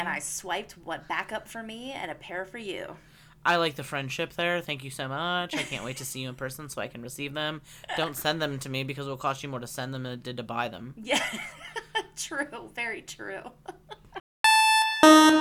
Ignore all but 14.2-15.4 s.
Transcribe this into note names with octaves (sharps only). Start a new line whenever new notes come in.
A5
D#4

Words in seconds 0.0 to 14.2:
and I swiped what back up for me and a pair for you. I like the friendship there. Thank you so much. I can't wait to see you in person so I can receive them. Don't send them to me because it will cost you more to send them than it did to buy them. Yeah, true, very true.